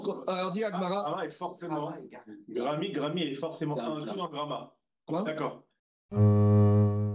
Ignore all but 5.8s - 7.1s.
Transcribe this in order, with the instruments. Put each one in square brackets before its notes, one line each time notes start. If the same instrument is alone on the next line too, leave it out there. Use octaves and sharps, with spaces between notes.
[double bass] G#2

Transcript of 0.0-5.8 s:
Alors, dit Agmara. Gramma est forcément. Grammy, Grammy est forcément inclus dans Gramma. Quoi? D'accord.